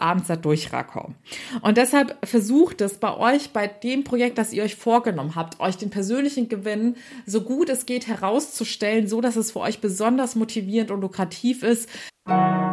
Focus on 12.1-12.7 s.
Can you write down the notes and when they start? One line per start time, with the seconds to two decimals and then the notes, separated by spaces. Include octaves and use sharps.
12.28 D#3 F#3 E4 B4 F#5